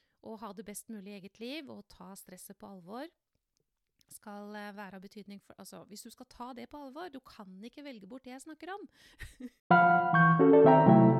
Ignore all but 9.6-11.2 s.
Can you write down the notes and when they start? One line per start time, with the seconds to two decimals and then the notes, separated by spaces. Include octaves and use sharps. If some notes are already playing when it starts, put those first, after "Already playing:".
9.71 F3 F5 F#5 B5 F6
10.13 E3 C#6 G6
10.39 C#4 F#4 A4
10.53 A4 D5
10.64 D#3 C4 E5 G5 A#5
10.86 C3 F#3 A3 E4 E5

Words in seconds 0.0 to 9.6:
å ha det best mulig i eget liv og ta stresset på alvor skal eh, være av betydning for Altså, hvis du skal ta det på alvor, du kan ikke velge bort det jeg snakker om.